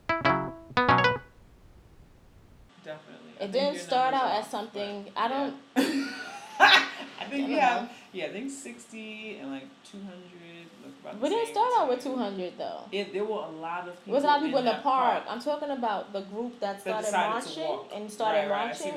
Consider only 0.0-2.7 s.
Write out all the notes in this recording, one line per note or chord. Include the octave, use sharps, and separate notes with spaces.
E4
C#3 F#3 E4
B3
B2 F#3 C#4
C#5
B4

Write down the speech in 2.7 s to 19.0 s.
definitely. It think didn't start out as something. but, I don't. yeah. I think we I have, yeah, I think sixty and like two hundred. About. We didn't start out with two hundred though. It, there were a lot of people. It was a lot of people in, the that park. I'm talking about the group that started marching and started Right, marching.